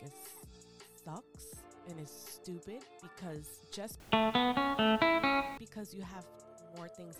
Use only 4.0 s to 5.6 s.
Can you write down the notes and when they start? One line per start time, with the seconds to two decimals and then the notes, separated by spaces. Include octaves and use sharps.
4.13 A3
4.35 B3
4.57 C#4
4.79 A3
5.02 E4
5.24 C#4